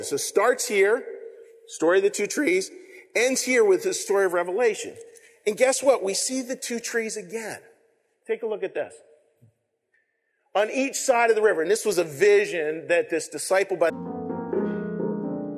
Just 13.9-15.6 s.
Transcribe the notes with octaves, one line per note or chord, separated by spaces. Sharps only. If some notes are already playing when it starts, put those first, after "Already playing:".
Already playing: F#2 F3 A#3 C4
F#2 A3 B3
F#2 A#3 C4
F3 G#3 A#3
F3 A3
D3 G#3 A#3
D3 C4 D4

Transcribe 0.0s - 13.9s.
So starts here, story of the two trees, ends here with the story of Revelation. And guess what? We see the two trees again. Take a look at this. On each side of the river, and this was a vision that this disciple by